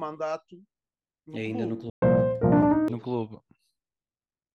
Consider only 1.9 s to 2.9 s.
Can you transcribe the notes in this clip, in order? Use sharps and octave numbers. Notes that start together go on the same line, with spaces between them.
C2 A#2 F3 C5
C2 A#2 F3 A#4
D4
D4
D#4